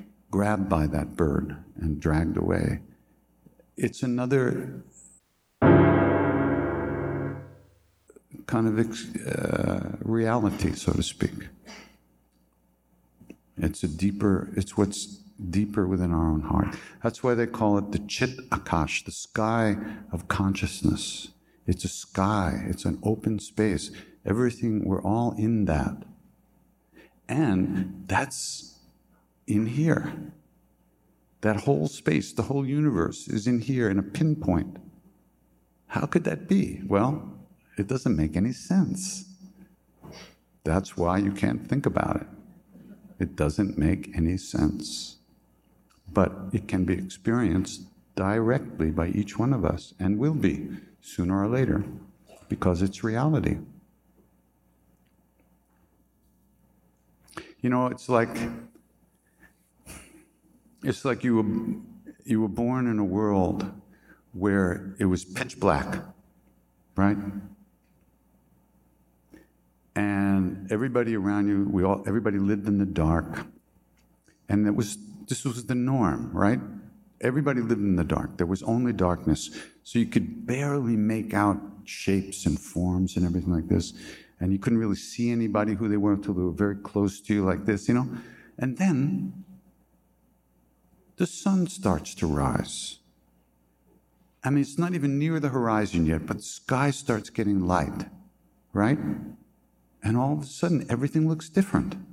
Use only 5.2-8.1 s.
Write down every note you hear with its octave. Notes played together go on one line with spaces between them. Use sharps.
D2 G2 C#3 E3 F3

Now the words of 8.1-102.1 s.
kind of uh, reality, so to speak. It's a deeper, it's what's deeper within our own heart. That's why they call it the Chit Akash, the sky of consciousness. It's a sky, it's an open space. Everything, we're all in that. And that's in here. That whole space, the whole universe is in here in a pinpoint. How could that be? Well, it doesn't make any sense. That's why you can't think about it. It doesn't make any sense. But it can be experienced directly by each one of us and will be sooner or later because it's reality. You know, it's like it's like you were you were born in a world where it was pitch black, right? And everybody around you, we all everybody lived in the dark. And it was this was the norm, right? Everybody lived in the dark. There was only darkness. So you could barely make out shapes and forms and everything like this and you couldn't really see anybody who they were until they were very close to you, like this, you know? And then the sun starts to rise. I mean, it's not even near the horizon yet, but the sky starts getting light, right? And all of a sudden, everything looks different,